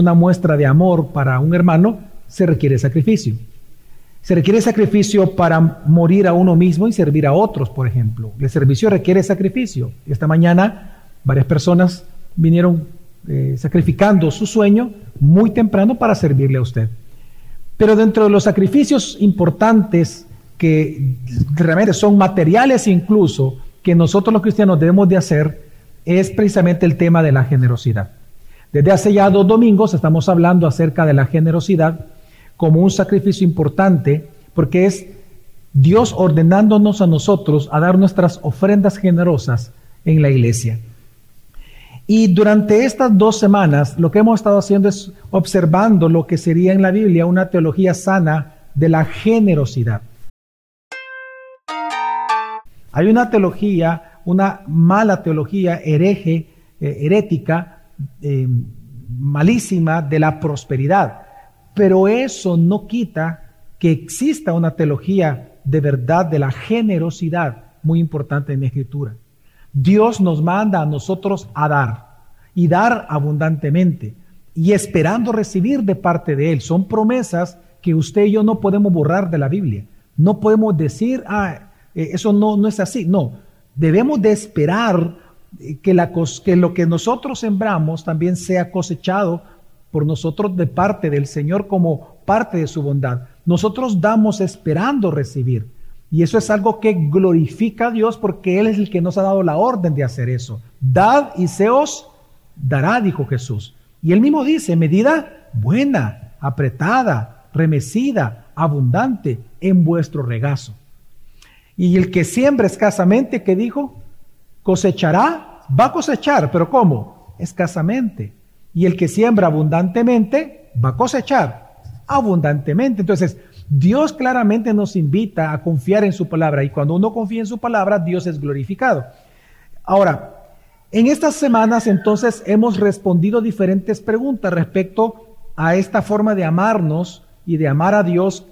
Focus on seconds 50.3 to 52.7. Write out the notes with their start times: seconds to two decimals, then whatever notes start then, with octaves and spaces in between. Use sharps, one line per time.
50.92 C5
51.68 D#4 F5
51.90 B3 A4 G5 A#5
52.29 A3 A5 D6 G6